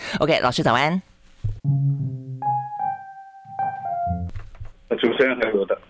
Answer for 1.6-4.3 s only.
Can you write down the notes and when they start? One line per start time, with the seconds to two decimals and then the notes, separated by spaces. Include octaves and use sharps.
1.65 C#3
1.99 C3
2.42 G#5
2.79 G5
3.59 G5
3.85 F5
4.07 F2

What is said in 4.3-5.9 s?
主持人还有的。